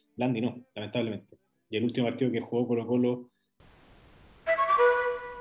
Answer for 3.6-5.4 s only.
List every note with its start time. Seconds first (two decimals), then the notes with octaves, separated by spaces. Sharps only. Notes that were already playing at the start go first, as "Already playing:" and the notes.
4.47 E5
4.57 C#6
4.68 D6
4.78 B4